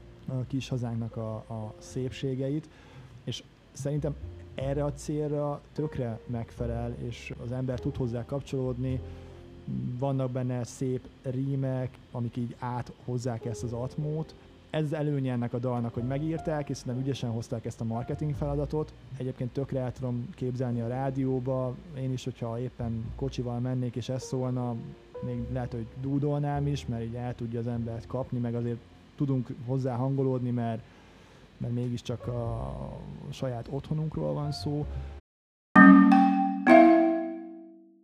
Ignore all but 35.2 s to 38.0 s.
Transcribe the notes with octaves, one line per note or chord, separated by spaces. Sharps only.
F#3 G3 A#3 C#4
G5
B3 E4 E5 F5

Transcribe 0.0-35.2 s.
kis hazánknak a, a szépségeit, és szerintem erre a célra tökre megfelel, és az ember tud hozzá kapcsolódni, vannak benne szép rímek, amik így áthozzák ezt az atmót. Ez az előnye ennek a dalnak, hogy megírták, és szerintem ügyesen hozták ezt a marketing feladatot. Egyébként tökre el tudom képzelni a rádióba, én is, hogyha éppen kocsival mennék és ez szólna, még lehet, hogy dúdolnám is, mert így el tudja az embert kapni, meg azért tudunk hozzá hangolódni, mert, mert mégiscsak a saját otthonunkról van szó.